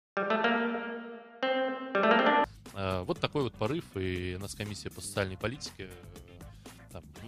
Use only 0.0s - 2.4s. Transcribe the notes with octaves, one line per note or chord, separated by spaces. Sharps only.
G3
A3
A#3
C4
G3
A3
A#3
C4
D4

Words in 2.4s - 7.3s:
Вот такой вот порыв, и у нас комиссия по социальной политике там,